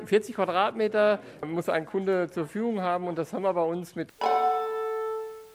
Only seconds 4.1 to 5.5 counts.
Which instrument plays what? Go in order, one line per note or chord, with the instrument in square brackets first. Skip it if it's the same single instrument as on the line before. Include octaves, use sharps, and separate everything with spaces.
[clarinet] A4 [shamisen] F#5 G#5 B5